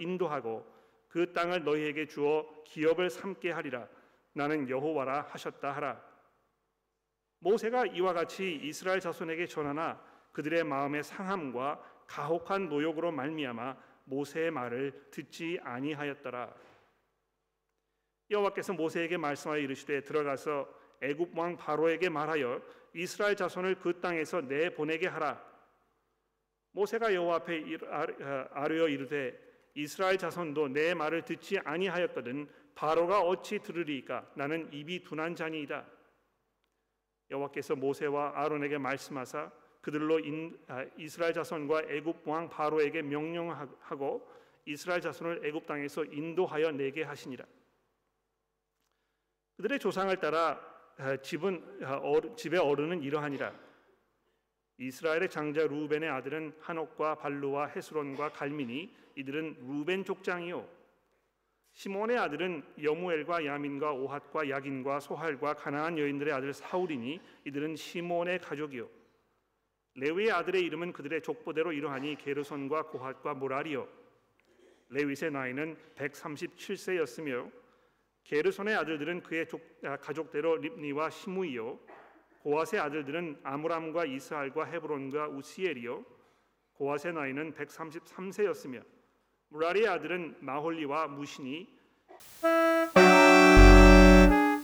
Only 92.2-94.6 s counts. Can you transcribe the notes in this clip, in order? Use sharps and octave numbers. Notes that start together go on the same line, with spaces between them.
E4
F#3 D4 E5 G5 D6
F#1
G#4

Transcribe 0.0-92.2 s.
인도하고 그 땅을 너희에게 주어 기업을 삼게 하리라. 나는 여호와라 하셨다 하라 모세가 이와 같이 이스라엘 자손에게 전하나 그들의 마음의 상함과 가혹한 노역으로 말미암아 모세의 말을 듣지 아니하였더라. 여호와께서 모세에게 말씀하여 이르시되 들어가서 애굽 왕 바로에게 말하여 이스라엘 자손을 그 땅에서 내 보내게 하라. 모세가 여호와 앞에 아뢰어 이르되 이스라엘 자손도 내 말을 듣지 아니하였거든 바로가 어찌 들으리까 나는 입이 둔한 자니이다. 여호와께서 모세와 아론에게 말씀하사 그들로 인, 아, 이스라엘 자손과 애굽 왕 바로에게 명령하고 이스라엘 자손을 애굽 땅에서 인도하여 내게 하시니라. 그들의 조상을 따라 아, 집은 아, 집의 어른은 이러하니라. 이스라엘의 장자 루벤의 아들은 한옥과 발루와 헤스론과 갈민이 이들은 루벤 족장이요. 시몬의 아들은 여무엘과 야민과 오핫과 야긴과 소할과 가나안 여인들의 아들 사울이니 이들은 시몬의 가족이요. 레위의 아들의 이름은 그들의 족보대로 이러하니 게르손과 고핫과 모라리요. 레윗의 나이는 137세였으며 게르손의 아들들은 그의 족, 아, 가족대로 립니와 시무이요 고핫의 아들들은 아므람과 이스할과 헤브론과 우시엘이요 고핫의 나이는 133세였으며 무라리의 아들은 마홀리와 무신이